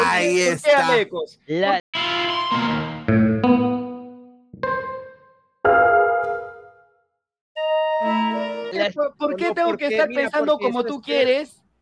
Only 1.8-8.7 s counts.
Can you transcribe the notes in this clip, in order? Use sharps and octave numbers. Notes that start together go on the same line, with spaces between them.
E4 F4
C6
B2 A#3
D#2
A2
B3
C5
G#4 A#4 B4 F5 E6 F6
D#5 A#5
A3 E4 E5
A#4 D5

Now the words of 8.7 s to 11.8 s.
qué, la- por- qué no, tengo porque, que estar mira, pensando como tú es quieres?